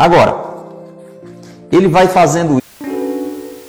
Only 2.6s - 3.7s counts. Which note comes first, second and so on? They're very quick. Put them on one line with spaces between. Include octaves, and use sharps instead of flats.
D4 C#4 F#4 A4 B4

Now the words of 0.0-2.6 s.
Agora, ele vai fazendo